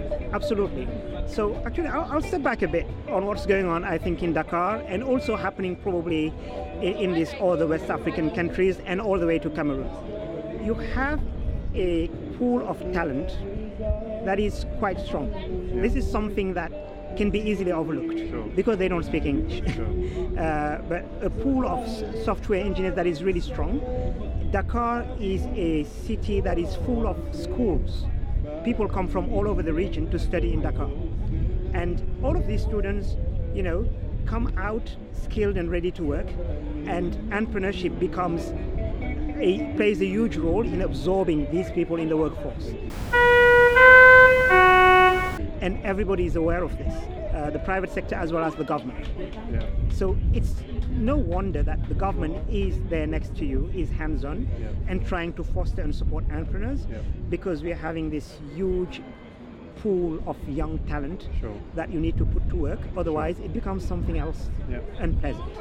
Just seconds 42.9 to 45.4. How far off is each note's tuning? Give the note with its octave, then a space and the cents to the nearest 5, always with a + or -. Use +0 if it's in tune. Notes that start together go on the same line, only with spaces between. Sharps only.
B4 -35
C5 -40
F#4 -5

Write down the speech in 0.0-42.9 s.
Absolutely. So actually, I'll, I'll step back a bit on what's going on. I think in Dakar and also happening probably in, in these other West African countries and all the way to Cameroon. You have a pool of talent that is quite strong. This is something that can be easily overlooked Sure. because they don't speak English. Sure. uh, but a pool of software engineers that is really strong. Dakar is a city that is full of schools. People come from all over the region to study in Dakar. And all of these students, you know, come out skilled and ready to work. And entrepreneurship becomes a, plays a huge role in absorbing these people in the workforce.